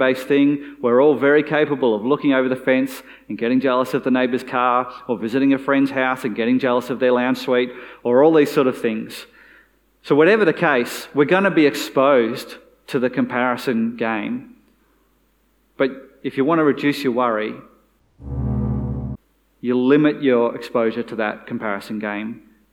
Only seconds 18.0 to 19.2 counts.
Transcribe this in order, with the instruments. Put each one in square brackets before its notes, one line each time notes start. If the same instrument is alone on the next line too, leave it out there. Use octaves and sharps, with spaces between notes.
[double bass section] C#2 B2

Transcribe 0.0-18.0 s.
based thing, we're all very capable of looking over the fence and getting jealous of the neighbour's car, or visiting a friend's house and getting jealous of their lounge suite, or all these sort of things. So, whatever the case, we're going to be exposed to the comparison game. But if you want to reduce your worry,